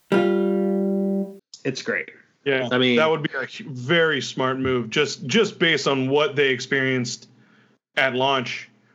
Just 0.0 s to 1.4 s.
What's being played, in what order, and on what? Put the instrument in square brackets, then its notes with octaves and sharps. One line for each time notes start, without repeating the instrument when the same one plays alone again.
[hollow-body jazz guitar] G3 F4